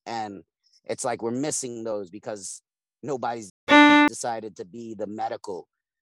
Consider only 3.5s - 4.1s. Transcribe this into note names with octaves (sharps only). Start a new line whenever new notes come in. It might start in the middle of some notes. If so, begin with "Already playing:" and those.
D4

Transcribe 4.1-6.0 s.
decided to be the medical.